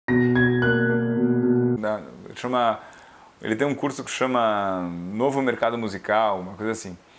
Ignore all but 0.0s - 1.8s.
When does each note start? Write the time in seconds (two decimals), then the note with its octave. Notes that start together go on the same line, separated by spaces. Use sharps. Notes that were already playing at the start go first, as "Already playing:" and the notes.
0.08 B2 A#6
0.35 B2 G#6
0.62 A#3 F#6
0.90 A#3
1.17 B2
1.43 B2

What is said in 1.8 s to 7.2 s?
Na, chama, ele tem um curso que chama Novo Mercado Musical, uma coisa assim.